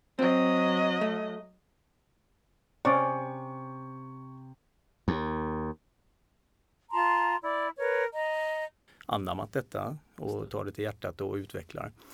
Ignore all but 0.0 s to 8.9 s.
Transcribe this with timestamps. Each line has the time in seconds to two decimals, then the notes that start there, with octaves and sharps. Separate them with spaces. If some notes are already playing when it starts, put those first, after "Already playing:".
0.19 F#3 C4 D#5
1.01 A3
2.85 C3 C#4 D5 C#6
5.08 D#2
6.91 F4 A5 A#5 C6
7.42 E4 D5
7.78 A#4 B4 C#5
8.14 D#5 A#5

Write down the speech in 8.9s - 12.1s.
anammat detta och tar det till hjärtat och utvecklar.